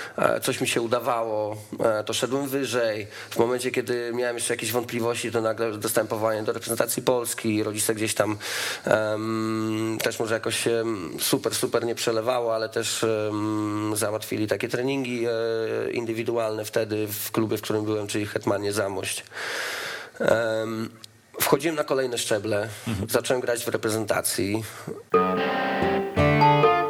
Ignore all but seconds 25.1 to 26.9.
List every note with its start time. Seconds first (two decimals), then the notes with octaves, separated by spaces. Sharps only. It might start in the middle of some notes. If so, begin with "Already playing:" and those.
25.14 F#2 A4
25.37 G3 C4 C#4
25.82 G4
26.17 D3 A3 A4 D5
26.41 G#4 A5
26.63 F4 A4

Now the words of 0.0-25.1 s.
e, coś mi się udawało, e, to szedłem wyżej. W momencie, kiedy miałem jeszcze jakieś wątpliwości, to nagle dostałem powołanie do reprezentacji Polski. Rodzice gdzieś tam um, też może jakoś się super, super nie przelewało, ale też um, załatwili takie treningi e, indywidualne wtedy w klubie, w którym byłem, czyli Hetmanie Zamość. Um, wchodziłem na kolejne szczeble, mhm. zacząłem grać w reprezentacji.